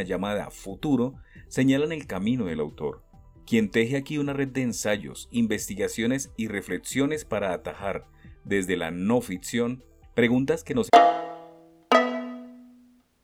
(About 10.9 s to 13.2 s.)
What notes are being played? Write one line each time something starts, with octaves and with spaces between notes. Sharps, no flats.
E3 D#5 F5
B3 E5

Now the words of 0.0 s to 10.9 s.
llamada futuro señalan el camino del autor, quien teje aquí una red de ensayos, investigaciones y reflexiones para atajar, desde la no ficción, preguntas que nos